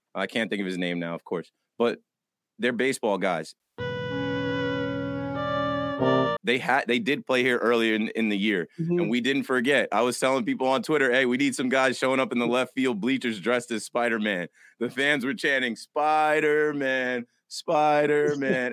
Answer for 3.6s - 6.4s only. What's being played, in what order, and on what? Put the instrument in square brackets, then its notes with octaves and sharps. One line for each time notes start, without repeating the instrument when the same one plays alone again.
[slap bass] E1 G#2 C#3 [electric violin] B4
[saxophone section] C#4
[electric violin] D5
[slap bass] A1 [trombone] C3 [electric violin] A#4 D5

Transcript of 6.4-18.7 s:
They had they did play here earlier in, in the year, mm-hmm. and we didn't forget. I was telling people on Twitter, "Hey, we need some guys showing up in the left field bleachers dressed as Spider Man." The fans were chanting "Spider Man." Spider Man